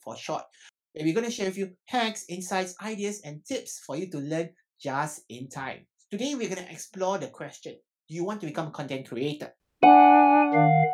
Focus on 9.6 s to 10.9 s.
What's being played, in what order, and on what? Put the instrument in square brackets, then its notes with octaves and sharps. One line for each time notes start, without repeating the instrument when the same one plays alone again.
[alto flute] D4 [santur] F#5 [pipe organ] G#5
[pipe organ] D#3 F5